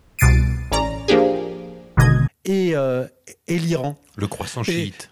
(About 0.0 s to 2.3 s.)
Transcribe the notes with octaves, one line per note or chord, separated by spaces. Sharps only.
C2 B2 A6 C7 D7 D#7
A1 C#4 D5 A#5
F3 A#3 D4 G4 G#4
G#1 B2 D3 D#5 G#6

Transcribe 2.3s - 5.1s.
et, euh, et l'Iran. Le croissant chiite.